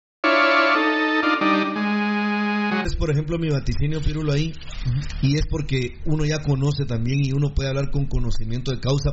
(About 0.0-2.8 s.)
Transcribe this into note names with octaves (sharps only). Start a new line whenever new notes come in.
D4 E4 F4 C#5
D#4 A4
D4 D#4 F4
G3 D4 D#4
G#3
F#3 G#3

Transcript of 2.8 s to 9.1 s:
es, por ejemplo, mi vaticinio Pirulo ahí? Y es porque uno ya conoce también y uno puede hablar con conocimiento de causa